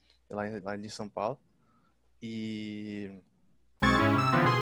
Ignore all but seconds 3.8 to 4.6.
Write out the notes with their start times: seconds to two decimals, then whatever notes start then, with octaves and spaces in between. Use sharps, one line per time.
3.82 B1 G#3 C4 C#6 G#6 A6
3.98 G#2 C#4 E4
4.16 C3 E6
4.32 D3 E3 F3 B3 C4
4.45 B2 G#4 C6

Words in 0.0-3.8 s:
lá em, lá em São Paulo. E